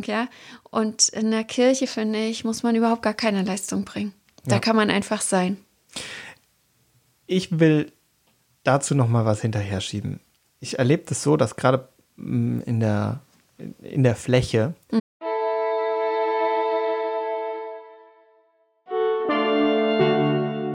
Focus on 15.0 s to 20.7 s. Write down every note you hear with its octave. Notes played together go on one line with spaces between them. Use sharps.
E4 A4
F#4 A4
A3 D4 D5 F5 C6
D3 F#4